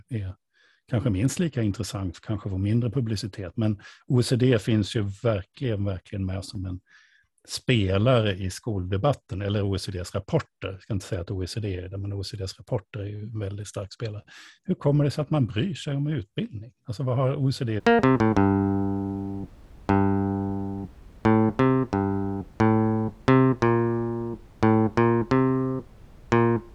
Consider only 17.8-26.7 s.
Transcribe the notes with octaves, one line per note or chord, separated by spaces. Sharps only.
A#3
C3
A2
G2
G2
A2
C3
G2
A2
C3
A#2
A2
A#2
C3
A#2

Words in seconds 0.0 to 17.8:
är kanske minst lika intressant, kanske får mindre publicitet. Men OECD finns ju verkligen, verkligen med som en spelare i skoldebatten, eller OECDs rapporter. Jag ska inte säga att OECD är det, men OECDs rapporter är ju en väldigt stark spelare. Hur kommer det sig att man bryr sig om utbildning? Alltså vad har OECD?